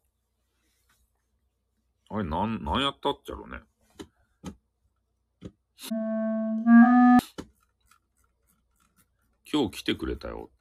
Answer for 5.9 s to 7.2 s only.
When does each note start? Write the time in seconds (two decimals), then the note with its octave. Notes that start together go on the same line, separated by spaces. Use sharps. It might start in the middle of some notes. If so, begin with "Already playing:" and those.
Already playing: A3
6.62 A#3
6.83 B3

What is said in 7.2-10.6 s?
今日来てくれたよ。